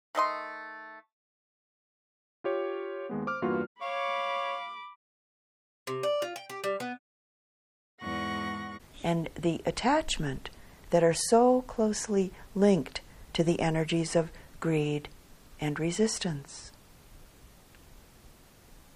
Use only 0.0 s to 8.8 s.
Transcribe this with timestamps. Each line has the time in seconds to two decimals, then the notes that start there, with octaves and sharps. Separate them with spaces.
0.15 D#3 A3 D#5 C6
2.44 F4 G4 C#5
3.09 D#2 G#3 B3
3.27 C5 D6 F6
3.42 E2 G2 A#3 F4 F#4 B4
3.82 C#5 F5 B5 D6
5.87 C3
6.03 D5
6.22 F4
6.36 G5
6.50 G4
6.64 G3
6.80 B3
8.01 E2 G#2 F#5 C#6 A#6